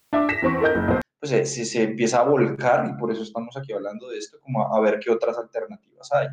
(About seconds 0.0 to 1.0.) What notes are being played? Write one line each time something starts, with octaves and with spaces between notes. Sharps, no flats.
D4 E5 D6
A#6 B6 E7
E2 C4 C#6
A4 A#4 D#5 G6
F#1
B1 C5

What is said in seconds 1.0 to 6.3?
pues se, se, empieza a volcar y por eso estamos aquí hablando de esto, como a, ver qué otras alternativas hay.